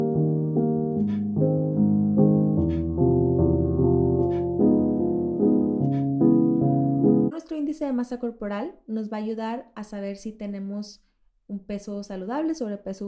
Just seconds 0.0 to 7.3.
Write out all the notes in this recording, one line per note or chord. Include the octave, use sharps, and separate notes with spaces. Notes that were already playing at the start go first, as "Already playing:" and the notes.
Already playing: D#3 G3 A#3
D#3
G3 A#3
G#2
D#3 G#3 C4
G#2
D#3 G#3 C4
E2
C3 F3
E2
C3 F3
F3
G#3 B3 D#4
F3
G#3 B3 D#4
C#3
E3 G#3 B3
C#3
E3 G#3 B3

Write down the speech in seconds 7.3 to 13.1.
nuestro índice de masa corporal nos va a ayudar a saber si tenemos un peso saludable, sobrepeso